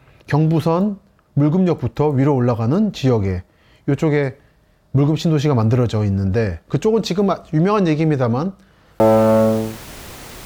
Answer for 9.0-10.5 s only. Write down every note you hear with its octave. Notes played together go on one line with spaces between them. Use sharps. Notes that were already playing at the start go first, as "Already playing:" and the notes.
Already playing: A2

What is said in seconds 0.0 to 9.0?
경부선 물금역부터 위로 올라가는 지역에 이쪽에 물금 신도시가 만들어져 있는데 그쪽은 지금 유명한 얘기입니다만